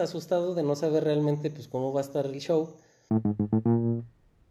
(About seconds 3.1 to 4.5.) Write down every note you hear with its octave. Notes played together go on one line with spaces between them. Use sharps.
A2
G#2
G#2
A2
A#2